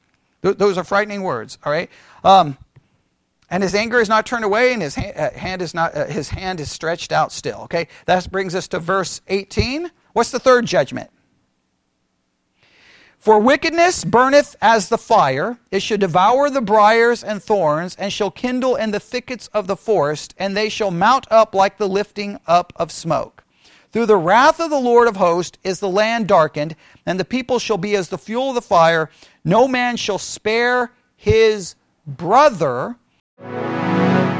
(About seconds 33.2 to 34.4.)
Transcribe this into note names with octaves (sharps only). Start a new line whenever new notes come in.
A2 C#3 E3 F#3 B3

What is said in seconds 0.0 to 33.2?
Th- those are frightening words, all right? Um, and his anger is not turned away, and his uh, hand is not uh, his hand is stretched out still. Okay, that brings us to verse 18. What's the third judgment? For wickedness burneth as the fire, it shall devour the briers and thorns, and shall kindle in the thickets of the forest, and they shall mount up like the lifting up of smoke. Through the wrath of the Lord of hosts is the land darkened, and the people shall be as the fuel of the fire. No man shall spare his brother,